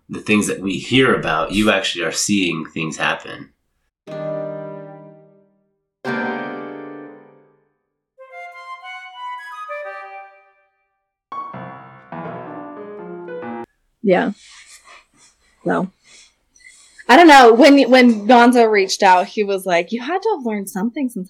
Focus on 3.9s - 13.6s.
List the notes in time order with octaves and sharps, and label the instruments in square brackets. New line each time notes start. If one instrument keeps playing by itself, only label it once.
[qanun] D#3 D4 [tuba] G3
[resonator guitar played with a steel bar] D3 G#3 A#3 B3 G4 C5
[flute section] C5
F5
C6
F#5
B5
G#6
D#6
D5
G4
[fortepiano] C#6
C2
E2
B1
D4
G#3
F3
B4
A#2